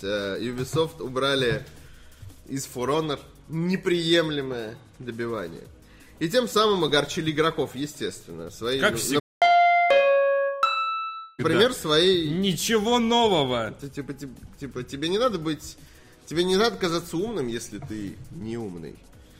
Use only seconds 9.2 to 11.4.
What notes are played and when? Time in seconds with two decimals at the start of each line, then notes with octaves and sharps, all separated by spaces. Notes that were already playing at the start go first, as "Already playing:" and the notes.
9.42 F5
9.90 C#5
10.63 E6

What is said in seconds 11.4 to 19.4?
Например, своей... Ничего нового. Ты, Типа, типа, типа, тебе не надо быть... Тебе не надо казаться умным, если ты не умный.